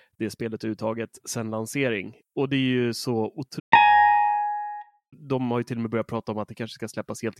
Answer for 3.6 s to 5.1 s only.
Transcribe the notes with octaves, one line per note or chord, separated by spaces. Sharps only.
G#5 A#5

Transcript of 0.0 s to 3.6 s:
Det spelet överhuvudtaget sedan lansering. Och det är ju så,